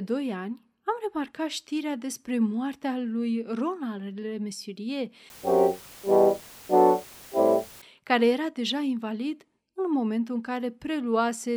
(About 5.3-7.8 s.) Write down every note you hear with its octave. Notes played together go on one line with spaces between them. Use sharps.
F#2 F#3 C4 G4
E2 B2 G3
F#3 B3 D4 F#4 A4
A2 G3 C4 E4 G4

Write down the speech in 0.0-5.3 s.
doi ani, am remarcat știrea despre moartea lui Ronald Le Mesurier,